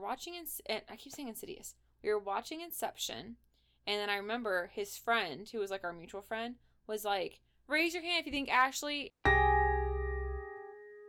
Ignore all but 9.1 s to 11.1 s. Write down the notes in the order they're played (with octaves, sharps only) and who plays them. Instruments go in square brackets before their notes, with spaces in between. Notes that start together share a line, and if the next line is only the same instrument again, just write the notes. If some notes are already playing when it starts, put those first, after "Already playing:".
[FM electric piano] C2 [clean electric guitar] G4 [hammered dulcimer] G#4 [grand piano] A#6